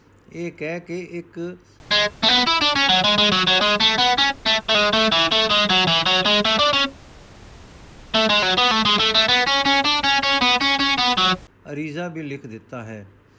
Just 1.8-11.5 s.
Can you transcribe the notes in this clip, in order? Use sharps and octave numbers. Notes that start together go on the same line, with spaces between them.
G#3
A3
B3
E4
D4
C#4
F#3
G#3
G#3
F#3
F#3
G#3
A3
B3
C#4
A3
A3
G#3
A3
E3
A3
G#3
F#3
E3
F#3
G#3
A3
D4
C#4
A3
G#3
F#3
B3
A3
G#3
A3
A3
B3
C#4
C#4
D4
C#4
C#4
B3
C#4
C#4
B3
F#3